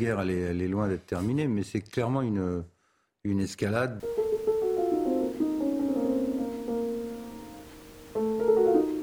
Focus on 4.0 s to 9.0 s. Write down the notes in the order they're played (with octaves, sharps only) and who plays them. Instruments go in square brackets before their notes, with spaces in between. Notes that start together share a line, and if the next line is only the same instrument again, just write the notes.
[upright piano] A#4
A4
A4
A4
F#4
F4
D#4
C4
A#3
D#4
C#4
C#4
C4
A#3
C4
A#3
A#3
A3
A#4
A4
F#4
F4
D#4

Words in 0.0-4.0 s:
guerre, elle est, elle est loin d'être terminée, mais c'est clairement une, une escalade